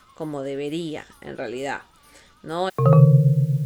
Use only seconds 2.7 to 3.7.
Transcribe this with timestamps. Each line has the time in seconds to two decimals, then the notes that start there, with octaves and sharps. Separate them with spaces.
2.79 C3
2.86 D#3
2.93 C#3